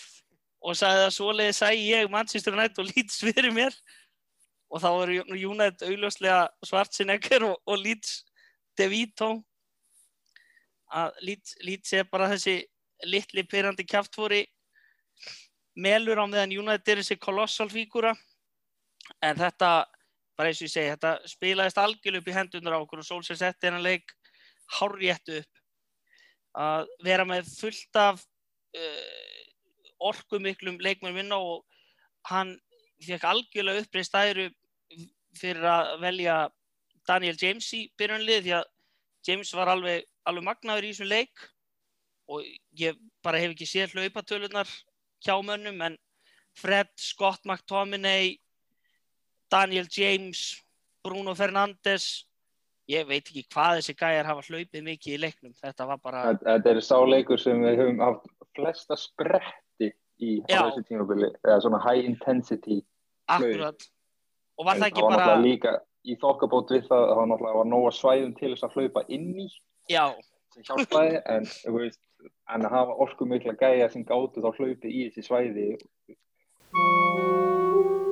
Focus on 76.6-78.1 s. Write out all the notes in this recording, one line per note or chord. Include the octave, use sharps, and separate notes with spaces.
F3 G3 C#6
F#4
G4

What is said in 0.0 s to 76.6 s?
og sagði að svoleiði sæði ég Manchester United og Leeds fyrir mér. Og þá eru United augljóslega Schwarzenegger og, og Leeds DeVito. Að Leeds, Leeds er bara þessi litli pyrrandi kjáftfóri melur á meðan United er þessi kolossal fígúra. En þetta, bara eins og ég segi þetta spilaðist algjörl upp í hendunar á okkur og Solskjaer setti hennar leik hárjéttu upp. Að vera með fullt af uh, orkumiklum leikmenn vinna og hann fekk algjörlega uppreist æru fyrir að velja Daniel James í byrjunlið því að James var alveg, alveg magnaður í þessum leik. Og ég bara hef ekki séð hlaupatölunar hjá mönnum en Fred, Scott McTominay Daniel James Bruno Fernandes ég veit ekki hvað þessi gæjar hafa hlaupið mikið í leiknum. Þetta var bara Þetta er sáleikur sem við höfum haft flesta spretti í á þessu tímabili eða svona high intensity akkurat. Og var það ekki var bara náttúrulega líka í þokkabót við það það var náttúrulega var nóga svæðum til þess að hlaupa inn í já, sem hjálpaði en, veist, en að hafa orku mikla gæja sem gátu þá hlaupið í þessi svæði